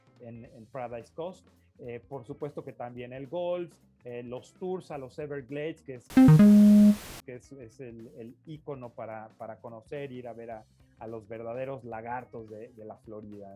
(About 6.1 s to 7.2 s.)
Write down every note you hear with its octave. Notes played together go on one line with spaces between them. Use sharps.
C4
D#3
G#3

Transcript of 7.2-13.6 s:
que es, es el, el, ícono para, para, conocer, ir a ver a, a los verdaderos lagartos de, de la Florida.